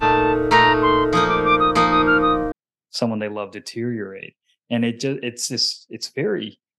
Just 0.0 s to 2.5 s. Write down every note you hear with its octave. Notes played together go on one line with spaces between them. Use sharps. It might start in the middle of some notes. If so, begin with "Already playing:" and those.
Already playing: A#2 A3 D#4 A5
A#2 A3 D#4 A#5
C6
F3 A#3 D#4 D#6
D6
D6
D#6
F3 A#3 D#4 D#6
D#6
F6
D#6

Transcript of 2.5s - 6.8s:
someone they love deteriorate, and it just it's this it's very